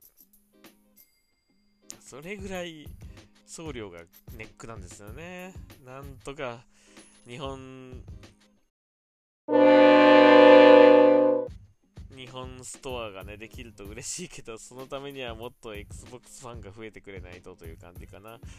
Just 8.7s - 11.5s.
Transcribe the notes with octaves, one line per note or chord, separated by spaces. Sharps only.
B2 D4 B4 C5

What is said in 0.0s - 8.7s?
それぐらい送料がネックなんですよね。なんとか日本、